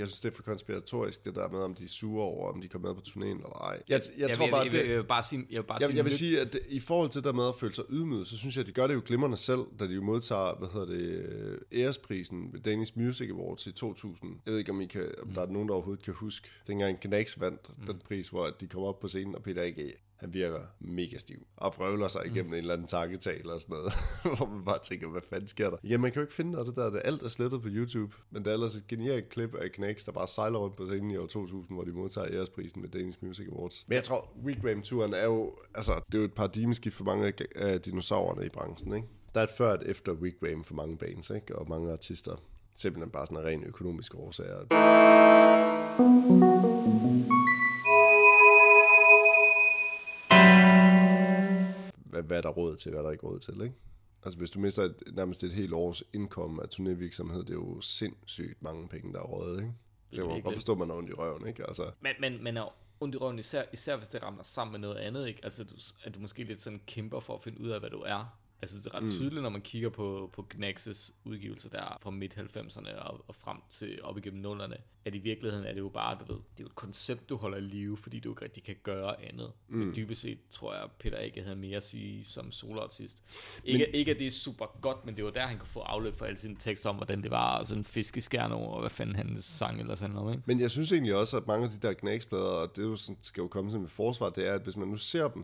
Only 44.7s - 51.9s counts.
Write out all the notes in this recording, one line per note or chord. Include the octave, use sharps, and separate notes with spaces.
E3 A3 D#4
B3
F#3
F#4
A#3
A2
B2
C#6
B6
G#4 E5 B5 D#7
F#3 G3 B4 E5 C6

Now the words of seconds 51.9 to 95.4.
Hvad, hvad er der råd til, hvad er der ikke råd til, ikke? Altså hvis du mister et, nærmest et helt års indkom af turnévirksomhed, det er jo sindssygt mange penge, der er rådet, ikke? Jeg må Virkelig. godt forstå, at man er ondt i røven, ikke? Altså, Men, men, men er ondt i røven, især, især hvis det rammer sammen med noget andet, ikke? Altså, at du måske lidt sådan kæmper for at finde ud af, hvad du er. Altså, det er ret mm. tydeligt, når man kigger på, på Knax's udgivelser der fra midt-90'erne og, og frem til op igennem nullerne, at i virkeligheden er det jo bare, du ved, det er jo et koncept, du holder i live, fordi du ikke rigtig kan gøre andet. Mm. Men dybest set tror jeg, Peter ikke havde mere at sige som soloartist. Ikke, men, ikke at det er super godt, men det var der, han kunne få afløb for alle sine tekster om, hvordan det var, og sådan fiskeskærne over, og hvad fanden han sang eller sådan noget, ikke? Men jeg synes egentlig også, at mange af de der knagsplader, og det er jo sådan, skal jo komme til med forsvar, det er, at hvis man nu ser dem